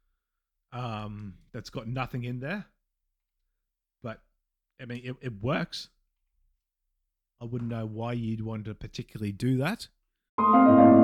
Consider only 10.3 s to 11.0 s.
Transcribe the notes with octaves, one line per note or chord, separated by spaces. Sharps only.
A3 C6 D#6
C4 F5
A2 D#5
D5 F5
A2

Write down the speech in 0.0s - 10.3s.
Um, that's got nothing in there. But I mean, it, it works. I wouldn't know why you'd want to particularly do that,